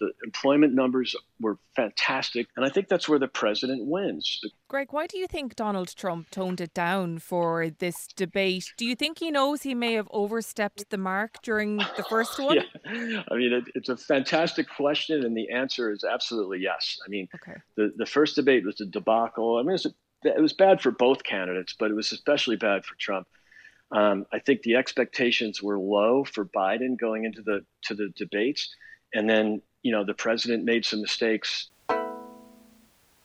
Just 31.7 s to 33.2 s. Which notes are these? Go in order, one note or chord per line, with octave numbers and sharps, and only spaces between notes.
A3 B3 E4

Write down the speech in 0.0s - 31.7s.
The employment numbers were fantastic. And I think that's where the president wins. Greg, why do you think Donald Trump toned it down for this debate? Do you think he knows he may have overstepped the mark during the first one? yeah. I mean, it, it's a fantastic question, and the answer is absolutely yes. I mean, okay. the, the first debate was a debacle. I mean, it was, it was bad for both candidates, but it was especially bad for Trump. Um, I think the expectations were low for Biden going into the to the debates, and then you know the president made some mistakes.